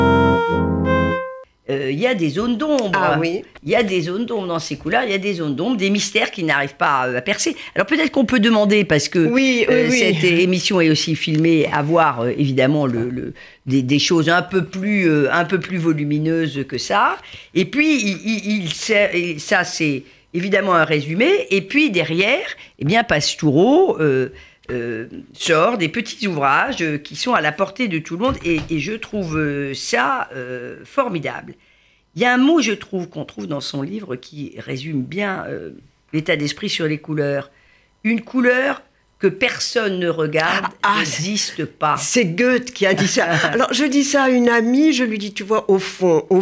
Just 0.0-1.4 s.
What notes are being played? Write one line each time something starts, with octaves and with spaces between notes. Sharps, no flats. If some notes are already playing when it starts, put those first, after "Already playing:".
Already playing: F2 C3 G3 C4 E4 A#4
F2 E3 G#3 C4
C5